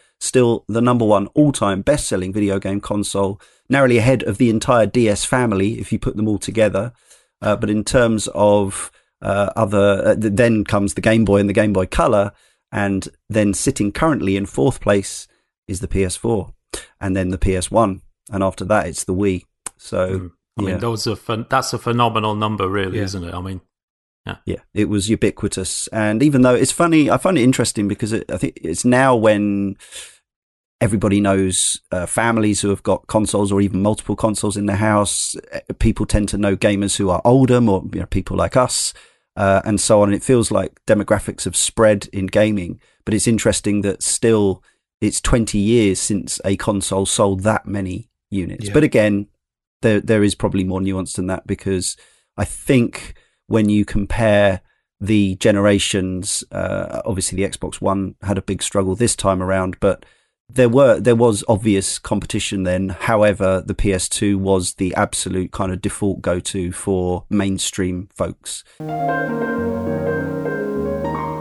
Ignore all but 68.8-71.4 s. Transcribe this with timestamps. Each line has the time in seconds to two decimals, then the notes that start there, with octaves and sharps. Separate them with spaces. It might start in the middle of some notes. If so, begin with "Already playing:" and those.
Already playing: D#3
68.89 F5
68.99 C#4
69.08 C5
69.28 A#3 A#4
69.42 C5
69.47 A#4
69.58 F#2
69.68 C#5
69.86 D#3 C#5
69.97 A#4
70.07 C5
70.16 C#4
70.26 A#4
70.45 G#3 C5
70.75 D#2
70.85 C#5
71.04 D#3 A#5
71.15 C#6
71.19 C6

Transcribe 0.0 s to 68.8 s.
Still the number one all time best selling video game console, narrowly ahead of the entire DS family if you put them all together. Uh, but in terms of uh, other, uh, then comes the Game Boy and the Game Boy Color, and then sitting currently in fourth place is the PS4, and then the PS1, and after that it's the Wii. So Mm. I yeah. mean, those are phen- that's a phenomenal number, really, Yeah. isn't it? I mean, Yeah, it was ubiquitous, and even though it's funny, I find it interesting because it, I think it's now when everybody knows uh, families who have got consoles or even multiple consoles in their house. uh, People tend to know gamers who are older, more you know, people like us, uh, and so on. And it feels like demographics have spread in gaming, but it's interesting that still it's 20 years since a console sold that many units. Yeah. But again, there there is probably more nuance than that because I think when you compare the generations, uh, obviously the Xbox One had a big struggle this time around, but there were there was obvious competition then. However, the PS2 was the absolute kind of default go to for mainstream folks.